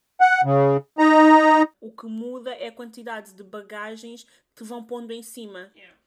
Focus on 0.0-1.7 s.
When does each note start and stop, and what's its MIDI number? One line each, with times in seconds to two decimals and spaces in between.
0.21 0.41 78
0.44 0.77 49
0.98 1.62 63
0.98 1.62 82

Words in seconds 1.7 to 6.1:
O que muda é a quantidade de bagagens que te vão pondo em cima. Yeah.